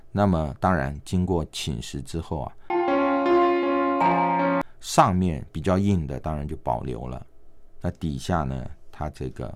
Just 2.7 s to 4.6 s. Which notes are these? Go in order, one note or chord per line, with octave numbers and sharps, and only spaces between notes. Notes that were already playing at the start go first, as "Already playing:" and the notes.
Already playing: F4 G5 A5
C#4
F4
C#4
F3 G#5 A#5
C#4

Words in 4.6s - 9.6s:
上面比较硬的当然就保留了，那底下呢，它这个